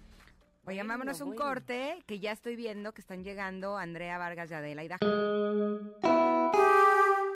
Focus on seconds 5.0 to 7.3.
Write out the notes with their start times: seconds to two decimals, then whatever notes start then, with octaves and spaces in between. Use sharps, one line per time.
5.02 G#3
6.04 B3 E4 F#4
6.54 G4 G#4